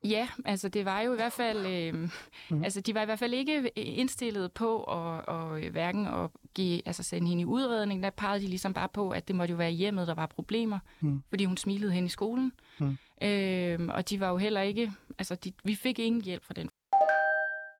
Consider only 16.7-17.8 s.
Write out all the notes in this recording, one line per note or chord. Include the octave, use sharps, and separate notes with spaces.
G5
D#5
G6